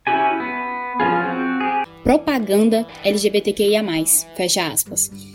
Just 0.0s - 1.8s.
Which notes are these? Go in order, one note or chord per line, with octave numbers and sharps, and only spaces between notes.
C#4 E4 F#4 G4 G#5
B3
F3 C#4 F4 G#4
C4 F#4
G4 G#4